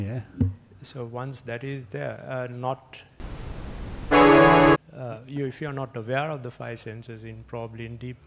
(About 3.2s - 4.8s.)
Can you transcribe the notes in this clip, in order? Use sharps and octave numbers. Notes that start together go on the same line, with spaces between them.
D3 E3 G#4 C#5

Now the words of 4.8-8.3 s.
uh, you, if you are not aware of the five senses in probably in deep